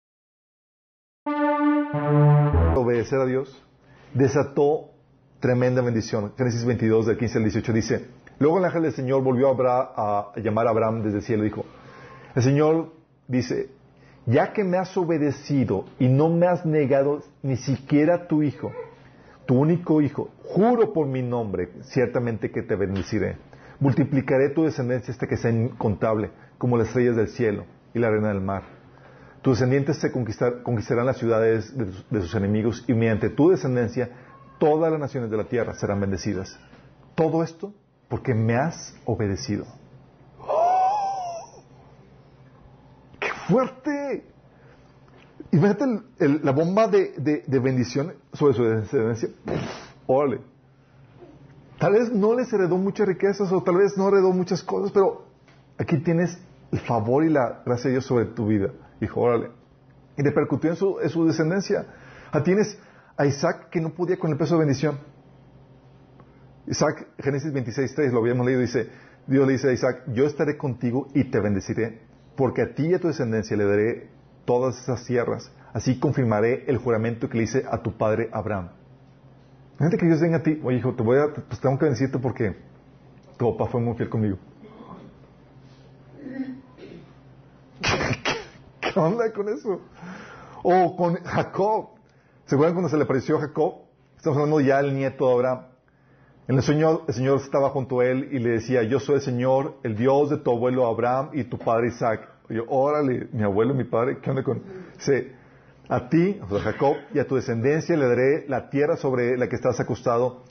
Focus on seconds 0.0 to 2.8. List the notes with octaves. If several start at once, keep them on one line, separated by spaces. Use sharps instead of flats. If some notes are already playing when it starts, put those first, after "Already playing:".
D4
D3
E2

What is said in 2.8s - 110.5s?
obedecer a Dios? Desató tremenda bendición. Génesis 22, del 15 al 18 dice, luego el ángel del Señor volvió a, a llamar a Abraham desde el cielo y dijo, el Señor dice, ya que me has obedecido y no me has negado ni siquiera tu hijo, tu único hijo, juro por mi nombre, ciertamente que te bendeciré Multiplicaré tu descendencia hasta que sea incontable, como las estrellas del cielo y la arena del mar. Tus descendientes se conquistarán las ciudades de, sus enemigos y mediante tu descendencia todas las naciones de la tierra serán bendecidas. Todo esto porque me has obedecido. ¡Oh! ¡Qué fuerte! Imagínate el- la bomba de, de- de bendición sobre su descendencia. Órale. Tal vez no les heredó muchas riquezas o tal vez no heredó muchas cosas, pero aquí tienes el favor y la gracia de Dios sobre tu vida. Hijo, órale. Y repercutió en su, en su descendencia. Ah, tienes a Isaac que no podía con el peso de bendición. Isaac, Génesis 26.3, lo habíamos leído, dice, Dios le dice a Isaac, yo estaré contigo y te bendeciré, porque a ti y a tu descendencia le daré todas esas tierras. Así confirmaré el juramento que le hice a tu padre Abraham. Fíjate que Dios venga a ti, oye hijo, te voy a, pues tengo que bendecirte porque tu papá fue muy fiel conmigo. ¿Qué onda con eso? O con Jacob. ¿Se acuerdan cuando se le apareció a Jacob? Estamos hablando ya del nieto de Abraham. En el el Señor estaba junto a él y le decía, yo soy el Señor, el Dios de tu abuelo Abraham y tu padre Isaac. Y yo, órale, mi abuelo, mi padre, ¿qué onda con...? Dice, a ti, o Jacob, y a tu descendencia le daré la tierra sobre la que estás acostado.